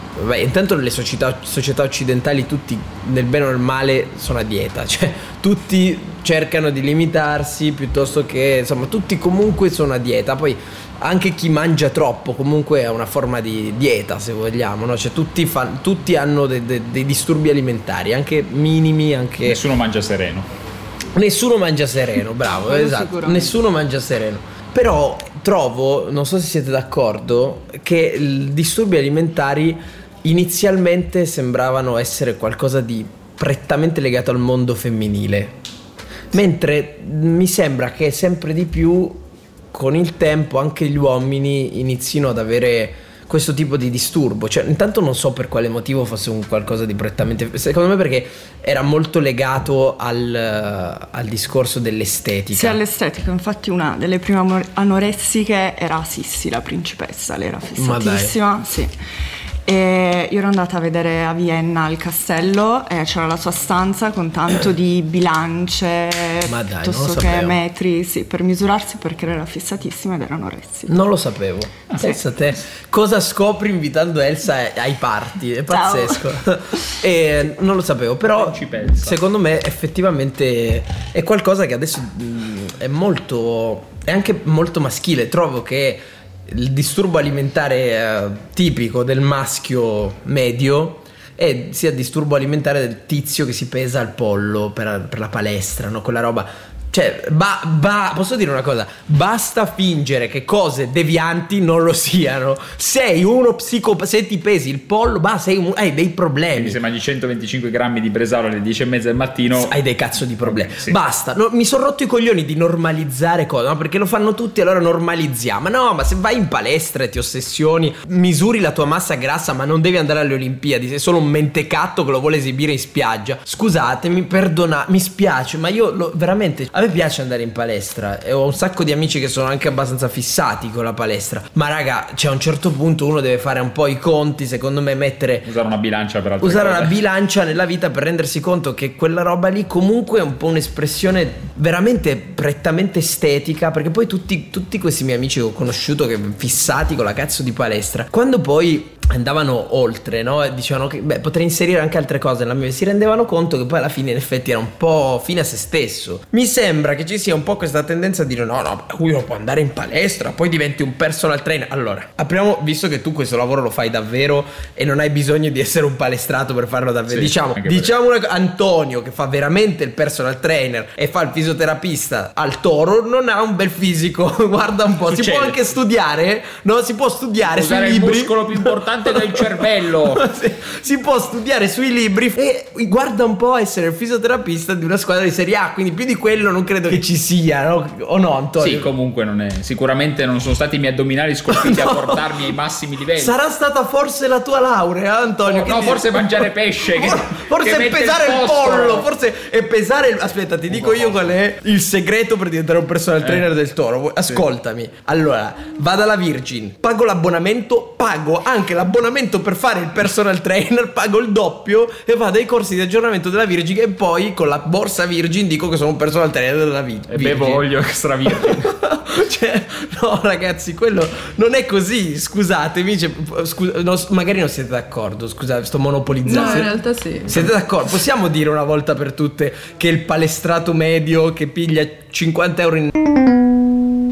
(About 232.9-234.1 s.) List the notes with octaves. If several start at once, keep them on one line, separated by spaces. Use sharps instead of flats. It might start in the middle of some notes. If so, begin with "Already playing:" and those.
D#4
D4
C4
B3